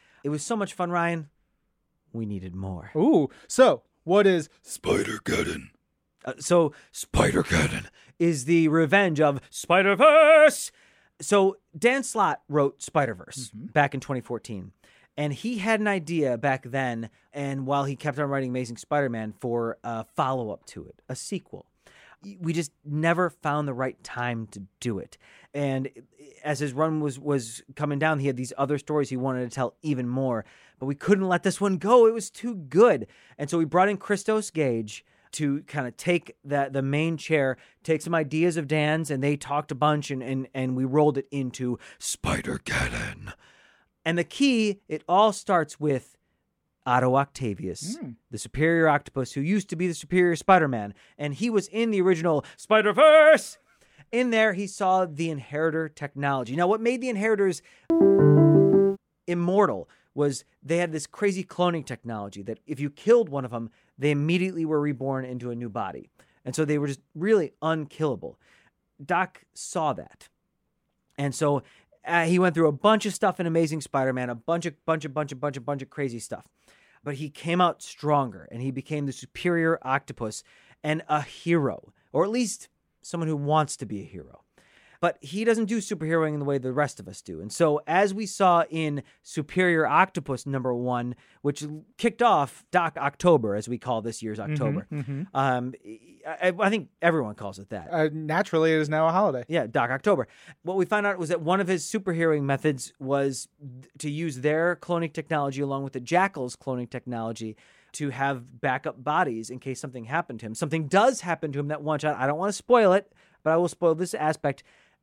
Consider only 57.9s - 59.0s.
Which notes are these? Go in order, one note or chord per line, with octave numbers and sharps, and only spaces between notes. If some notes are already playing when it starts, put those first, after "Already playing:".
Already playing: E4
G3
D3
E4
G3
G3